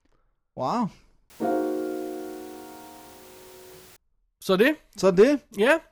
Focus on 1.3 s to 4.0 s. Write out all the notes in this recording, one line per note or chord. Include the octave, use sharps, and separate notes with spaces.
A#3 D#4 F#4 G#4 C5 F5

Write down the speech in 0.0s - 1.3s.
Wow.